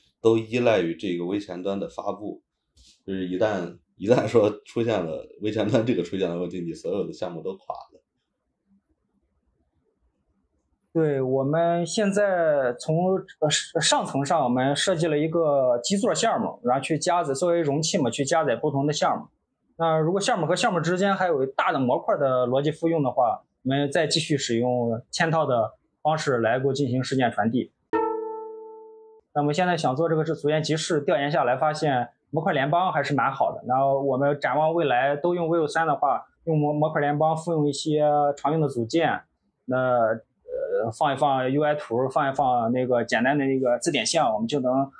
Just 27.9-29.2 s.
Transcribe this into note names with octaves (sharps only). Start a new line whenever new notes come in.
E4 A4 A#4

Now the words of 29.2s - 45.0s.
那么现在想做这个是组件集市，调研下来发现模块联邦还是蛮好的。然后我们展望未来都用 Vue 三的话，用模模块联邦复用一些 常用的组件，那呃放一放 UI 图，放一放那个简单的那个字典项，我们就能